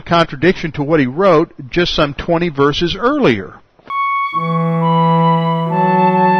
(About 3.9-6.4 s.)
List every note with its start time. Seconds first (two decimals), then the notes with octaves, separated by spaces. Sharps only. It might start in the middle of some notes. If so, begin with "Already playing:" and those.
Already playing: C#6
4.37 E3
4.81 B5
5.70 F#3 A5
6.14 A5